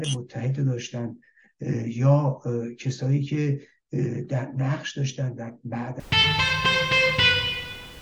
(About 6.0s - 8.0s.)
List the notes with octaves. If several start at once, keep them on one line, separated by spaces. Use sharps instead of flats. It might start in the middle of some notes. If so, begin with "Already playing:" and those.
A4
C5
C5
C5
B4